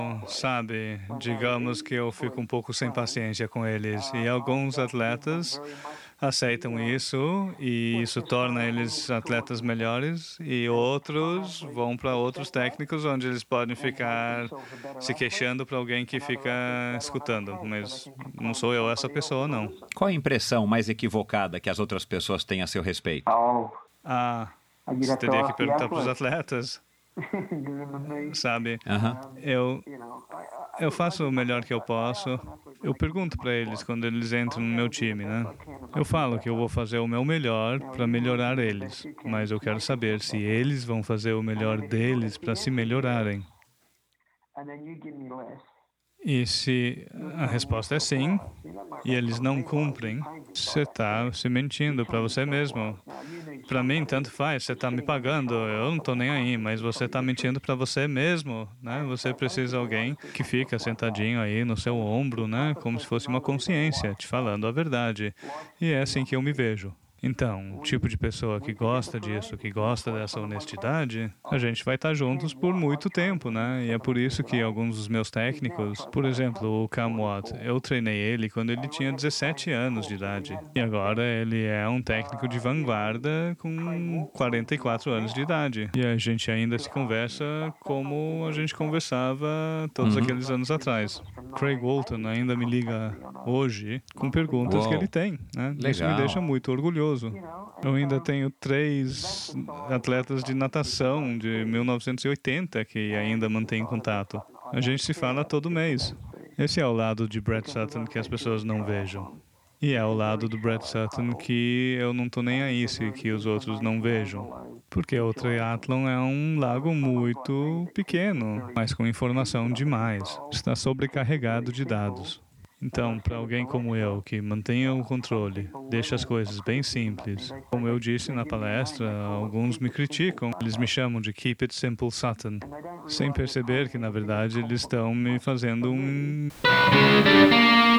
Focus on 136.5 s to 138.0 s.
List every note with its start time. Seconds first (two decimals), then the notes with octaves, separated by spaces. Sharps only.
136.65 B1 B4
136.92 C#3 G#3
137.26 G3 D4
137.52 A#3